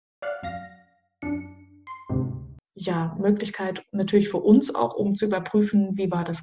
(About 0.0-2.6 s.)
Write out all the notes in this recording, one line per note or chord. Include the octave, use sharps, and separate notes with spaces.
D5 F5 F#5
F#2 F5 A#6
F#2 D4 C#7
C6
D2 G#2 C3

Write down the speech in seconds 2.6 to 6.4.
ja, Möglichkeit natürlich für uns auch, um zu überprüfen, wie war das